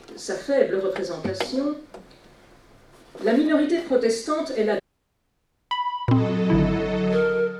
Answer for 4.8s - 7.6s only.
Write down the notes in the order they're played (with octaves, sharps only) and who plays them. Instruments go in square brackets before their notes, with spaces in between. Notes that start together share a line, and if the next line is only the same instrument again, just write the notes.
[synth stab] B5
[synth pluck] A#2 C4 [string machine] F#3 A4 D#5
[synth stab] G#1 D3 E4
[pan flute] A#4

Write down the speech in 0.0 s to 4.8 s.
sa faible représentation, la minorité protestante est la